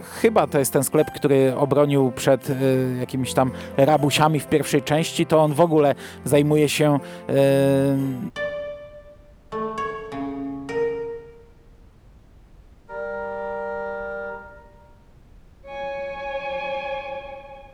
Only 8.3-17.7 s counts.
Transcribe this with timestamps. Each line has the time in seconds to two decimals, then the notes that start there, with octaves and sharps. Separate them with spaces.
8.36 D5
9.52 A3
9.78 C#5
10.12 C#3
10.69 A#4
12.89 G3 A#4
15.65 C#5 G#5